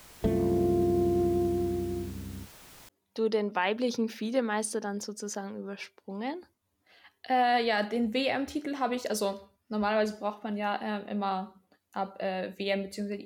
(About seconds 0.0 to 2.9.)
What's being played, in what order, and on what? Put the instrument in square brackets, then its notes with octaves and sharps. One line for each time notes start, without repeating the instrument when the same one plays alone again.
[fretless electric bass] C2 F#2 A3 [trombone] F4